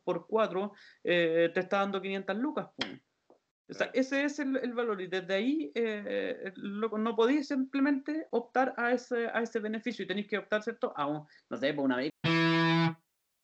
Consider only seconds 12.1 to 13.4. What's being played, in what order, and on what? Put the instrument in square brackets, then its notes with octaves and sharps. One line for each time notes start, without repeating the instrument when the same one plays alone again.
[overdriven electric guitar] E3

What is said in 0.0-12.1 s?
por cuatro, eh, te está dando 500 lucas. ese es el, valor y desde ahí eh, no podéis simplemente optar a ese, a ese beneficio y tenéis que optar, ¿cierto? A un, no sé, por una vez